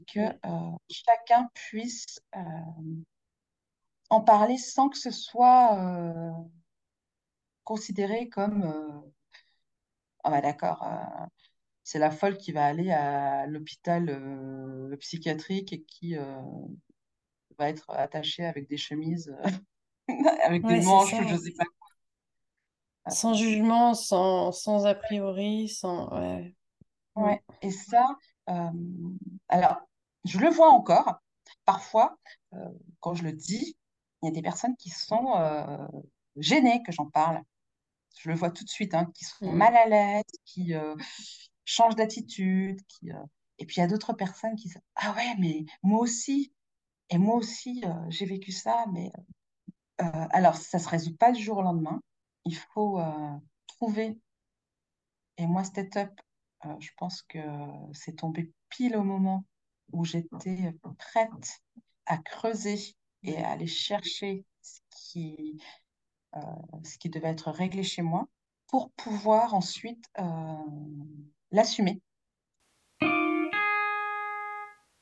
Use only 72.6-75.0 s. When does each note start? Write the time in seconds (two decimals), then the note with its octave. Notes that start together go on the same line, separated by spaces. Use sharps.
73.02 D#4 F4 D6
73.53 G#4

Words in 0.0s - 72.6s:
que chacun puisse en parler sans que ce soit considéré comme ah bah d'accord, c'est la folle qui va aller à l'hôpital psychiatrique et qui va être attachée avec des chemises, avec des manches, je sais pas sans jugement, sans, sans a priori, sans. Ouais. ouais. Et ça, euh, alors, je le vois encore. Parfois, euh, quand je le dis, il y a des personnes qui sont euh, gênées que j'en parle. Je le vois tout de suite, hein, qui sont mm. mal à l'aise, qui changent d'attitude. Qui, Et puis, il y a d'autres personnes qui disent Ah ouais, mais moi aussi. Et moi aussi, j'ai vécu ça. Mais alors, ça ne se résout pas du jour au lendemain il faut euh, trouver. Et moi, Step Up, euh, je pense que c'est tombé pile au moment où j'étais prête à creuser et à aller chercher ce qui, euh, ce qui devait être réglé chez moi pour pouvoir ensuite l'assumer